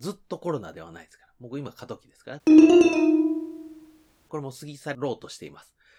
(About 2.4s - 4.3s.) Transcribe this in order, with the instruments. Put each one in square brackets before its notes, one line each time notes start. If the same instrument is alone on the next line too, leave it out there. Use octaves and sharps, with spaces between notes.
[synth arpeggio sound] D#4
E4
F4
E4
D#4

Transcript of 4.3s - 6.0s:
これも過ぎ去ろうとしています。